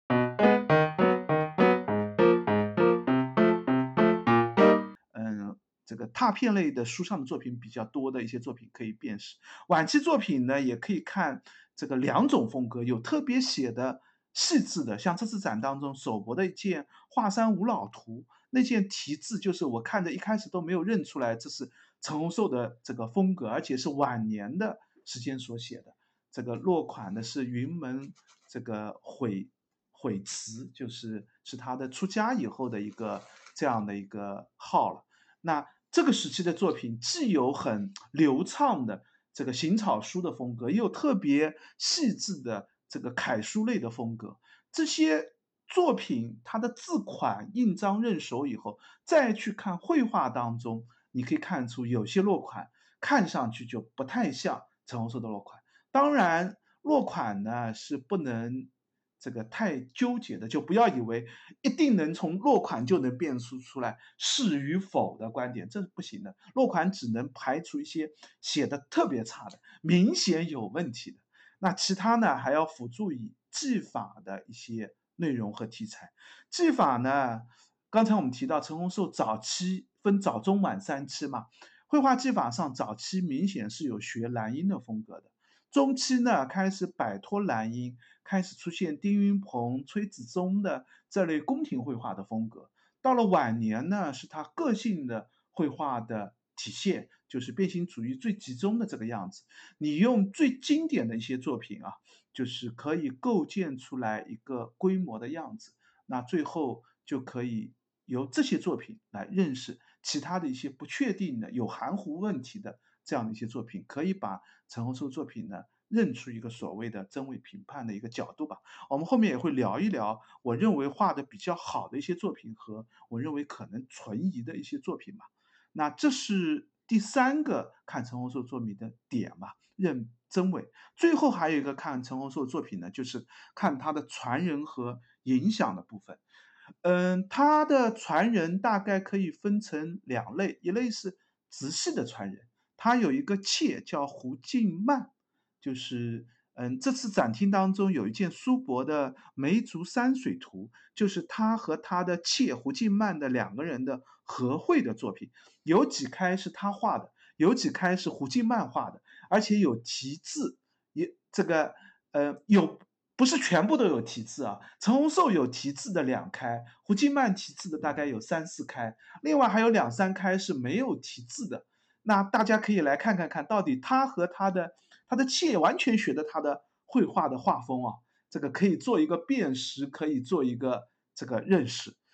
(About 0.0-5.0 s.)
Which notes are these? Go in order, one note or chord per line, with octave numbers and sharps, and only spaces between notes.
B2
G#3 B3
D#3
F#3 B3
D#3
F#3 B3
G#2
F3 A#3
G#2
F3 A#3
C3
F3 A3
C3
F3 A3
A#2
G3 A#3 D#4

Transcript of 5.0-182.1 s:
嗯。这个拓片类的书上的作品比较多的一些作品可以辨识，晚期作品呢也可以看这个两种风格，有特别写的细致的，像这次展当中手博的一件《华山五老图》，那件题字就是我看着一开始都没有认出来这是陈洪寿的这个风格，而且是晚年的时间所写的。这个落款的是云门这个悔悔词，就是是他的出家以后的一个这样的一个号了。那这个时期的作品既有很流畅的这个行草书的风格，也有特别细致的这个楷书类的风格。这些作品它的字款印章认熟以后，再去看绘画当中，你可以看出有些落款看上去就不太像陈洪寿的落款。当然，落款呢是不能。这个太纠结的，就不要以为一定能从落款就能辨识出来是与否的观点，这是不行的。落款只能排除一些写的特别差的、明显有问题的。那其他呢，还要辅助以技法的一些内容和题材。技法呢，刚才我们提到陈洪寿早期分早、中、晚三期嘛，绘画技法上早期明显是有学蓝英的风格的。中期呢，开始摆脱蓝音，开始出现丁云鹏、崔子忠的这类宫廷绘画的风格。到了晚年呢，是他个性的绘画的体现，就是变形主义最集中的这个样子。你用最经典的一些作品啊，就是可以构建出来一个规模的样子。那最后就可以由这些作品来认识其他的一些不确定的、有含糊问题的。这样的一些作品，可以把陈洪寿作品呢认出一个所谓的真伪评判的一个角度吧。我们后面也会聊一聊，我认为画的比较好的一些作品和我认为可能存疑的一些作品吧。那这是第三个看陈洪寿作品的点吧，认真伪。最后还有一个看陈洪寿作品呢，就是看他的传人和影响的部分。嗯，他的传人大概可以分成两类，一类是直系的传人，他有一个妾叫胡静曼，就是嗯，这次展厅当中有一件苏博的梅竹山水图，就是他和他的妾胡静曼的两个人的合绘的作品，有几开是他画的，有几开是胡静曼画的，而且有题字，也这个呃有。不是全部都有题字啊，陈洪寿有题字的两开，胡金曼题字的大概有三四开，另外还有两三开是没有题字的。那大家可以来看看看到底他和他的他的妾完全学的他的绘画的画风啊，这个可以做一个辨识，可以做一个这个认识。